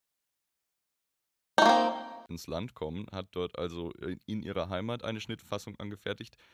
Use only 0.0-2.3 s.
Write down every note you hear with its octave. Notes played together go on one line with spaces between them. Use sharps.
A3 A#3 C4 D#4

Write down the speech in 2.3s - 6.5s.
ins Land kommen, hat dort also in ihrer Heimat eine Schnittfassung angefertigt